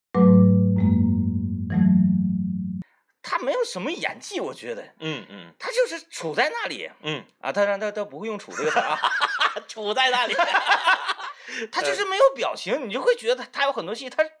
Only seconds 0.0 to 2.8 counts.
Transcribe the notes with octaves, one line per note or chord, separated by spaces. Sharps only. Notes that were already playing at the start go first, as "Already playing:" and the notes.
G#2 F#3 A3 B4 D6
F#2 G#3 A#3
E3 F#3 A3